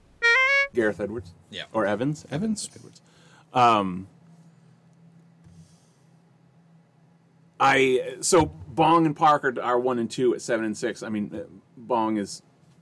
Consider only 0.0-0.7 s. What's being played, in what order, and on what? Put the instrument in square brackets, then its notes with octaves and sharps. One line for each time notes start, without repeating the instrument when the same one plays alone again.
[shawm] A#4
C5
C#5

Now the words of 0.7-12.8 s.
Gareth Edwards. Yeah. Or Evans. Evans? Edwards. Um, I so Bong and Parker are one and two at seven and six. I mean, uh, Bong is